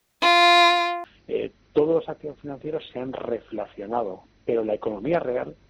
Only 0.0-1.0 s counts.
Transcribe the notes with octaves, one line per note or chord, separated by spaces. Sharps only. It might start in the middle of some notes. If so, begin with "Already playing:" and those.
F4